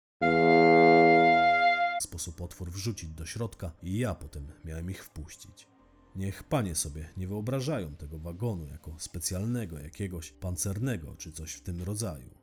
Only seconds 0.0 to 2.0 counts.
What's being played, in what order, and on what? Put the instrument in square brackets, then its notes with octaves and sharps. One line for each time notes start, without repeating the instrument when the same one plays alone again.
[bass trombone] E2 [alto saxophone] F5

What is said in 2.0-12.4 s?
sposób otwór wrzucić do środka i ja potem miałem ich wpuścić. Niech panie sobie nie wyobrażają tego wagonu jako specjalnego, jakiegoś pancernego czy coś w tym rodzaju.